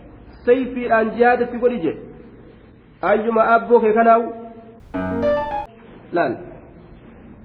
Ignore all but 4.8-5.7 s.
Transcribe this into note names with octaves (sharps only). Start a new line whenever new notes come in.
F#2
A#3
D5
A5
G#5